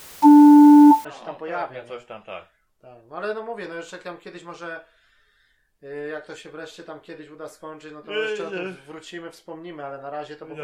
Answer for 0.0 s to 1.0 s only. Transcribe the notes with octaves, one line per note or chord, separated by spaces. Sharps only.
D4